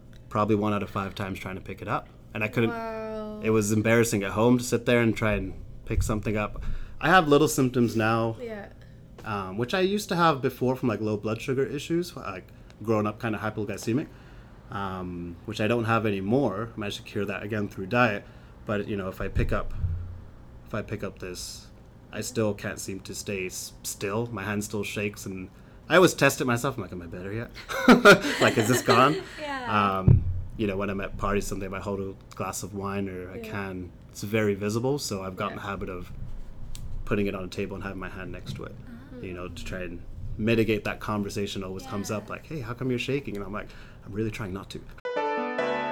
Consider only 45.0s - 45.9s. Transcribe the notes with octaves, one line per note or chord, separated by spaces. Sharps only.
B4
D4 A4 D5
B3
D2 B4 E5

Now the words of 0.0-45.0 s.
probably one out of five times trying to pick it up, and I couldn't. wow. It was embarrassing at home to sit there and try and pick something up. I have little symptoms now, Yeah. Um, which I used to have before from like low blood sugar issues, like growing up kind of hypoglycemic, um, which I don't have anymore. I managed to cure that again through diet. But you know, if I pick up, if I pick up this, I still can't seem to stay s- still. My hand still shakes, and I always test it myself. I'm like, am I better yet? like, is this gone? Yeah. Um, you know, when I'm at parties, someday if I hold a glass of wine or a can, it's very visible. So I've gotten Yeah. the habit of putting it on a table and having my hand next to it. You know, to try and mitigate that conversation always comes up like, hey, how come you're shaking? And I'm like, I'm really trying not to.